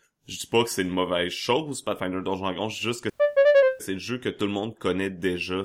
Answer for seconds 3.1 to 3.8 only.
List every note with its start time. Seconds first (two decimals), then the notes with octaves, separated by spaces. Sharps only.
3.20 D5
3.36 C#5
3.45 D5
3.55 C#5
3.63 C5